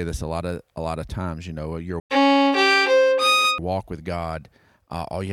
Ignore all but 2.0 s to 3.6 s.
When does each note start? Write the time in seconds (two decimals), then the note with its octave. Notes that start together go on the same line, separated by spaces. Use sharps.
2.11 C#4
2.56 G4
2.88 C5
3.20 D#6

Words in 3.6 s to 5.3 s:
walk with God, uh, all you